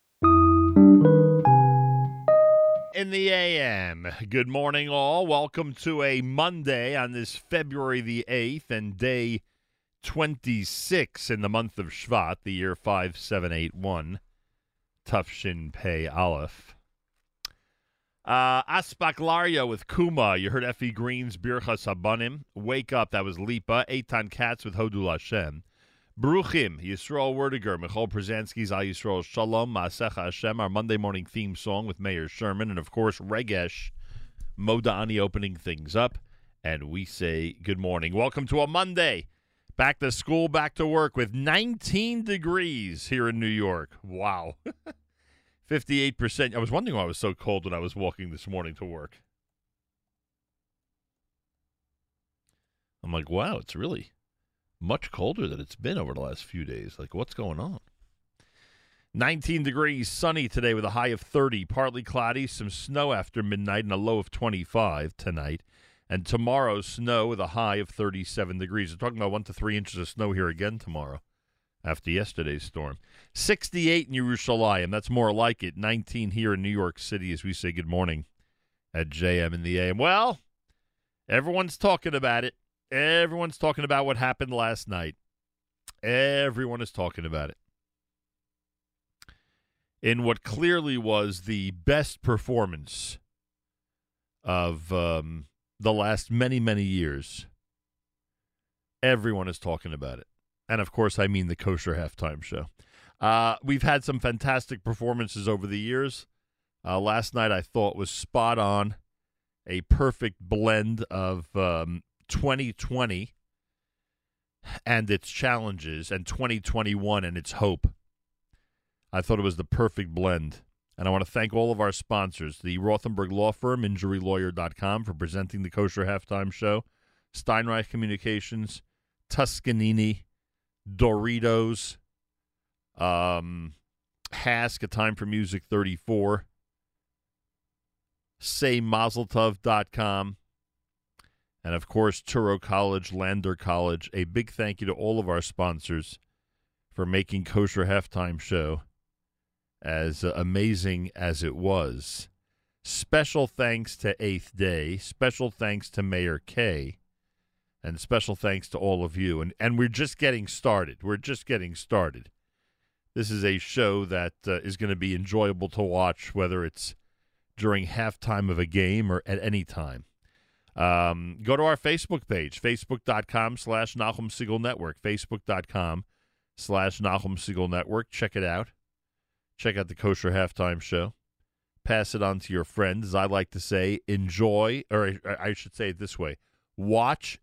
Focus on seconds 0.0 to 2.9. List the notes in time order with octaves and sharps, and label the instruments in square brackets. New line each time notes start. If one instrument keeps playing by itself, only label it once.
[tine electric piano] F2 E4 D#6
G3 D4
D#3 B4
C3 G#5
D#5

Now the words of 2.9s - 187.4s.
in the AM. Good morning, all. Welcome to a Monday on this February the 8th and day 26 in the month of Shvat, the year 5781. Tufshin Pei Aleph. Uh, Aspaklaria with Kuma. You heard Effie Green's Birchas Habanim. Wake Up, that was Lipa. Eitan Katz with Hodul Hashem. Bruchim, Yisrael Werdiger, Michoel Pruzansky's Al Yisrael Shalom, Maasecha Hashem, our Monday morning theme song with Mayor Sherman, and of course, Regesh Modani opening things up. And we say good morning. Welcome to a Monday. Back to school, back to work with 19 degrees here in New York. Wow. 58%. I was wondering why it was so cold when I was walking this morning to work. I'm like, wow, it's really much colder than it's been over the last few days. Like, what's going on? 19 degrees, sunny today with a high of 30, partly cloudy, some snow after midnight, and a low of 25 tonight. And tomorrow, snow with a high of 37 degrees. We're talking about one to three inches of snow here again tomorrow after yesterday's storm. 68 in Yerushalayim. That's more like it. 19 here in New York City as we say good morning at JM in the AM. Well, everyone's talking about it. Everyone's talking about what happened last night. Everyone is talking about it. In what clearly was the best performance of um, the last many, many years, everyone is talking about it. And of course, I mean the kosher halftime show. Uh, we've had some fantastic performances over the years. Uh, last night, I thought was spot on, a perfect blend of um, 2020 and its challenges and 2021 and its hope. I thought it was the perfect blend. And I want to thank all of our sponsors, the Rothenberg Law Firm, InjuryLawyer.com, for presenting the Kosher Halftime Show, Steinreich Communications, Tuscanini, Doritos, um, HASC, A Time for Music 34, SayMazeltov.com, and of course, Touro College, Lander College. A big thank you to all of our sponsors for making Kosher Halftime Show as uh, amazing as it was. Special thanks to Eighth Day. Special thanks to Meir Kay. And special thanks to all of you. And, and we're just getting started. We're just getting started. This is a show that uh, is going to be enjoyable to watch, whether it's during halftime of a game or at any time. Um, go to our Facebook page, facebook.com slash Nachum Segal Network, facebook.com slash Nachum Segal Network. Check it out. Check out the Kosher Halftime Show. Pass it on to your friends. As I like to say, enjoy, or I should say it this way watch,